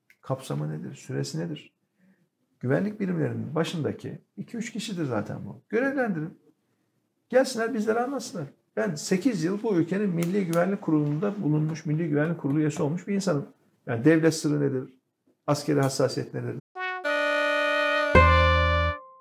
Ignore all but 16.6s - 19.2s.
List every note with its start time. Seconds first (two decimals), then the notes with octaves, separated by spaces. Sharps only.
16.76 F#4
17.05 D4 D#5
18.15 E2 C5 D5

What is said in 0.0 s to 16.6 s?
Kapsamı nedir? Süresi nedir? Güvenlik birimlerinin başındaki 2-3 kişidir zaten bu. Görevlendirin. Gelsinler bizlere anlatsınlar. Ben 8 yıl bu ülkenin Milli Güvenlik Kurulu'nda bulunmuş, Milli Güvenlik Kurulu üyesi olmuş bir insanım. Yani devlet sırrı nedir? Askeri hassasiyet nedir?